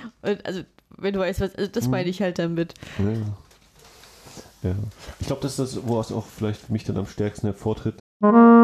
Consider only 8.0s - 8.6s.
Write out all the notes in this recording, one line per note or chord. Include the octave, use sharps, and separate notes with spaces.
G#3
A#3